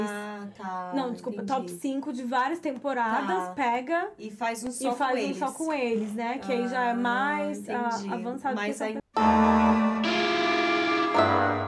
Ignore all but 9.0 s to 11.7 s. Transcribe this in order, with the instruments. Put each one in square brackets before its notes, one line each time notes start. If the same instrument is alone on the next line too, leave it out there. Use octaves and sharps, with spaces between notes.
[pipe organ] D#2 [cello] A3 D5 [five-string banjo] A4
[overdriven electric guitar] E4 F4 [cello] G#4 [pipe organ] D6
[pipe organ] G2 [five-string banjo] A#3 B3 E5